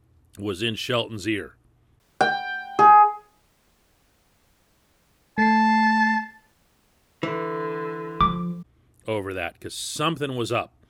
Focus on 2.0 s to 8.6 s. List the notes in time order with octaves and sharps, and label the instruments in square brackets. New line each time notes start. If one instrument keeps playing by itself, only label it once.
[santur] G5
G#4
[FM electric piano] A3 C7 [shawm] A5
[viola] D3 [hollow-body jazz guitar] E3
[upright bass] F3 [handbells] D6